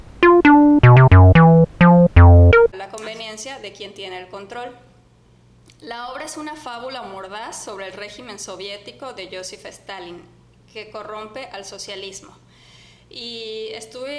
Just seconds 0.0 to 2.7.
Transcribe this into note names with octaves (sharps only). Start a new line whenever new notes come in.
F4
D4
B2
C3
F#2
E3
F3
F2
A#4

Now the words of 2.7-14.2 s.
la conveniencia de quien tiene el control. La obra es una fábula mordaz sobre el régimen soviético de Joseph Stalin, que corrompe al socialismo. Y estuve